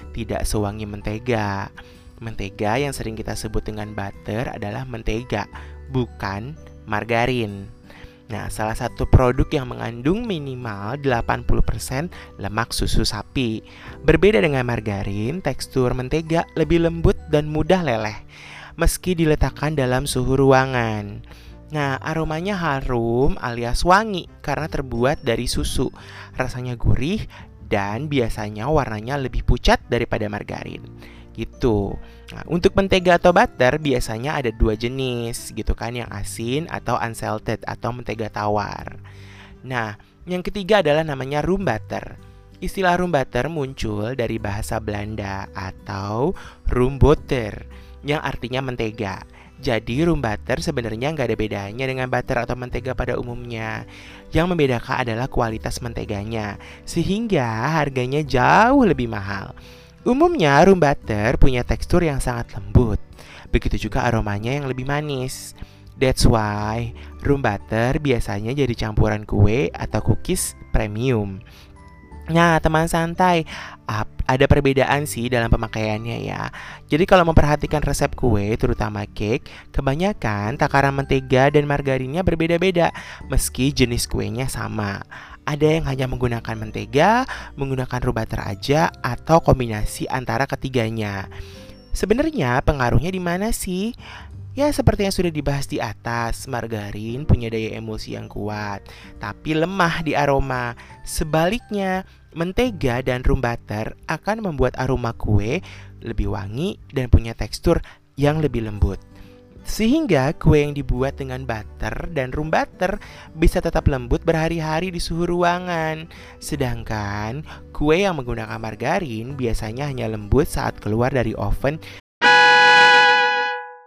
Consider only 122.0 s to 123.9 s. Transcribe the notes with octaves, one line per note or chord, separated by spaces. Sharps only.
B4 G#5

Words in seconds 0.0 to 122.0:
tidak sewangi mentega. Mentega yang sering kita sebut dengan butter adalah mentega, bukan margarin. Nah, salah satu produk yang mengandung minimal 80% lemak susu sapi. Berbeda dengan margarin, tekstur mentega lebih lembut dan mudah leleh meski diletakkan dalam suhu ruangan. Nah, aromanya harum alias wangi karena terbuat dari susu. Rasanya gurih dan biasanya warnanya lebih pucat daripada margarin. Gitu. Nah, untuk mentega atau butter biasanya ada dua jenis gitu kan, yang asin atau unsalted atau mentega tawar. Nah, yang ketiga adalah namanya room butter. Istilah room butter muncul dari bahasa Belanda atau room butter yang artinya mentega. Jadi room butter sebenarnya nggak ada bedanya dengan butter atau mentega pada umumnya. Yang membedakan adalah kualitas menteganya, sehingga harganya jauh lebih mahal. Umumnya room butter punya tekstur yang sangat lembut, begitu juga aromanya yang lebih manis. That's why room butter biasanya jadi campuran kue atau cookies premium. Nah, teman santai, ada perbedaan sih dalam pemakaiannya ya. Jadi kalau memperhatikan resep kue, terutama cake, kebanyakan takaran mentega dan margarinnya berbeda-beda, meski jenis kuenya sama. Ada yang hanya menggunakan mentega, menggunakan raw butter aja, atau kombinasi antara ketiganya. Sebenarnya pengaruhnya di mana sih? Ya seperti yang sudah dibahas di atas, margarin punya daya emulsi yang kuat, tapi lemah di aroma. Sebaliknya, mentega dan rum butter akan membuat aroma kue lebih wangi dan punya tekstur yang lebih lembut. Sehingga kue yang dibuat dengan butter dan rum butter bisa tetap lembut berhari-hari di suhu ruangan. Sedangkan kue yang menggunakan margarin biasanya hanya lembut saat keluar dari oven